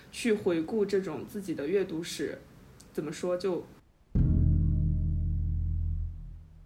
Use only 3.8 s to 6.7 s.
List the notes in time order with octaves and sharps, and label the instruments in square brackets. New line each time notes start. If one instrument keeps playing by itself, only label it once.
[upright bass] E1 D#3